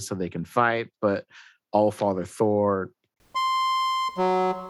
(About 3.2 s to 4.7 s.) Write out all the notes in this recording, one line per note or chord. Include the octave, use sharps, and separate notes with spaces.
C6
F#3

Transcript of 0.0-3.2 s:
so they can fight, but All Father Thor